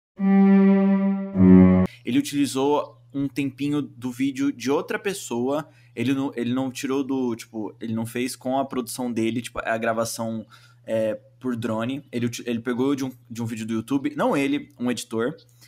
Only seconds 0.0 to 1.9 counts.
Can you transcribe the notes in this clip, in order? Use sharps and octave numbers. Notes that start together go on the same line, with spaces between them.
G3
F#2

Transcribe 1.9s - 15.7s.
ele utilizou um tempinho do vídeo de outra pessoa. Ele não, ele não tirou do. Tipo, ele não fez com a produção dele, tipo, a gravação é, por drone. Ele, ele pegou de um, de um vídeo do YouTube, não ele, um editor,